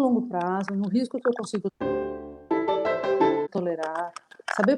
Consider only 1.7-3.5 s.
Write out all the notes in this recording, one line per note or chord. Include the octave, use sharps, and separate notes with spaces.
D2 D3 G4 C5
E4 A4
A4 D5
C5 E5
G4 C5
D3 E4 A4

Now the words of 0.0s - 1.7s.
longo prazo, no risco que eu consigo